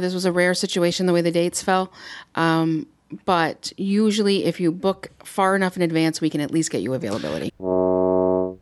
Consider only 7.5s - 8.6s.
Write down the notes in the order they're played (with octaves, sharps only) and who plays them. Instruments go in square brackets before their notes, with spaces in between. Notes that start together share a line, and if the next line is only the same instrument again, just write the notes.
[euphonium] F#2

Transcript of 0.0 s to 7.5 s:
This was a rare situation the way the dates fell. Um, but usually, if you book far enough in advance, we can at least get you availability.